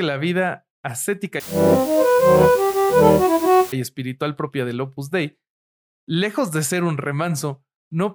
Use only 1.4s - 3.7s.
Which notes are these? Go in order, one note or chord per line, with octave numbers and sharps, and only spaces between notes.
F#2 E3 G3
C4
D#4
C5
B4
D#2 D#3 F#3 C5
B4
G4
G4
D#2 D#3 G3 B4
A4
F#4
E4
E4
F#4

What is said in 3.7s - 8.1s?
y espiritual propia del Opus Dei lejos de ser un remanso, no